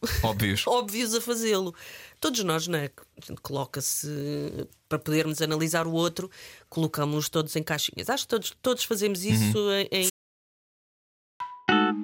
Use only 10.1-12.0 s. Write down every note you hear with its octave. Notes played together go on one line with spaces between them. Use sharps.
B5
G#3 A3 D#4 F#4 A4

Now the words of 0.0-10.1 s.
Óbvios. óbvios a fazê-lo. Todos nós, é? Gente coloca-se para podermos analisar o outro, colocamos-nos todos em caixinhas. Acho que todos, todos fazemos isso em, em Uhum.